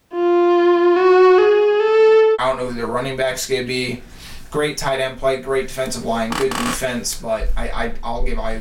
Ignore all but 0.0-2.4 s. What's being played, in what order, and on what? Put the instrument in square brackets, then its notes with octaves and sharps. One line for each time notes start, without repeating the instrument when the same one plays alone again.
[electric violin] F4
F#4
G#4
A4